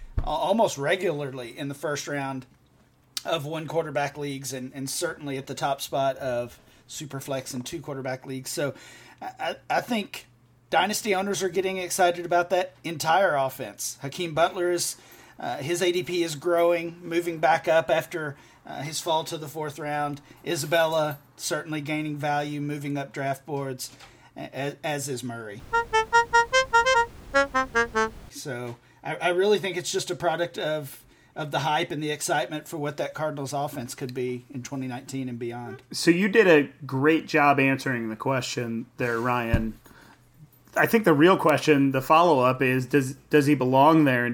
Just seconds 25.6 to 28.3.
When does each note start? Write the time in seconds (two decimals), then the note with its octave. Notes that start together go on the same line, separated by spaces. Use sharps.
25.73 A#4
25.94 A4
26.13 A#4
26.34 A#4
26.54 C5
26.74 A#4
26.86 C5
26.95 A#4
27.35 C#4
27.55 C4
27.75 A#3
27.95 A3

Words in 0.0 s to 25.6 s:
almost regularly in the first round of one quarterback leagues and, and certainly at the top spot of Superflex and two quarterback leagues. So I, I think dynasty owners are getting excited about that entire offense. Hakeem Butler is. Uh, his ADP is growing, moving back up after uh, his fall to the fourth round. Isabella certainly gaining value, moving up draft boards, as, as is Murray.